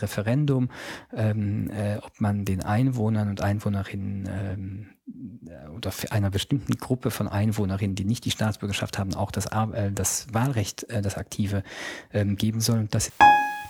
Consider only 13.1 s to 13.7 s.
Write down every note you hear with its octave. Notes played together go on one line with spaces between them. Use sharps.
G#5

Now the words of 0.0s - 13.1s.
Referendum, ähm, äh, ob man den Einwohnern und Einwohnerinnen ähm, äh, oder für einer bestimmten Gruppe von Einwohnerinnen, die nicht die Staatsbürgerschaft haben, auch das, äh, das Wahlrecht, äh, das aktive, ähm, geben soll. Das